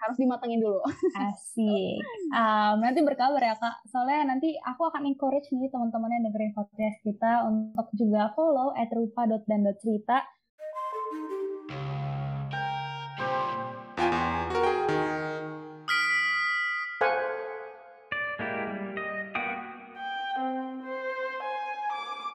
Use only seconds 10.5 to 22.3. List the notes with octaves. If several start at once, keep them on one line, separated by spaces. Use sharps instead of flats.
D#5
C6
A4
D#4
G4
C#2 C#3
A#4 G5
A#2 G3 C4 G4 C5
E2 F4 G5 G#5
E2 C6
F#4 A#4
G#4 G5
D#3
D#6 F6 B6 D7
A4 C5 F5 F#5 G#5
D5
G#3 A#3 E4 G4
G3
D#5
A#3 B3 F#4 G5 D#6
G5
C4
C5
G#5
D6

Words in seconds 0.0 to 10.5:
Harus dimatengin dulu. Asik. Um, nanti berkabar ya kak. Soalnya nanti aku akan encourage nih teman-teman yang dengerin podcast kita untuk juga follow at rupa.dan.cerita.